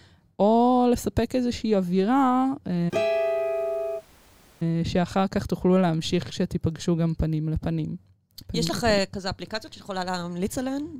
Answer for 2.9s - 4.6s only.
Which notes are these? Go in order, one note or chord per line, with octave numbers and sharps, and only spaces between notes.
G4 G#4 E5